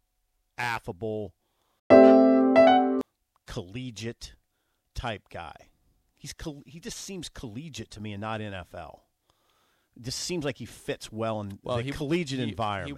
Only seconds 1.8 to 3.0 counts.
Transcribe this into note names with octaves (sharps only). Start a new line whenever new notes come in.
A3 C4 G4 D5 E5
E5
F#5